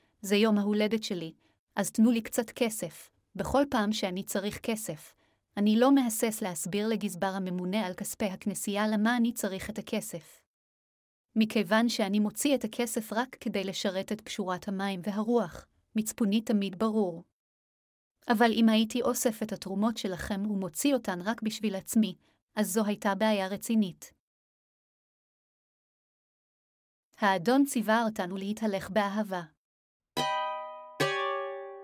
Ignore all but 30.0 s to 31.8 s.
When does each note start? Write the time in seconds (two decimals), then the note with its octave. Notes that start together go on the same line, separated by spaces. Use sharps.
30.17 D#5 G5 B5
31.00 G4 C#5 D5 G#5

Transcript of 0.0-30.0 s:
זה יום ההולדת שלי, אז תנו לי קצת כסף, בכל פעם שאני צריך כסף. אני לא מהסס להסביר לגזבר הממונה על כספי הכנסייה למה אני צריך את הכסף. מכיוון שאני מוציא את הכסף רק כדי לשרת את פשורת המים והרוח, מצפוני תמיד ברור. אבל אם הייתי אוסף את התרומות שלכם ומוציא אותן רק בשביל עצמי, אז זו הייתה בעיה רצינית. האדון ציווה אותנו להתהלך באהבה.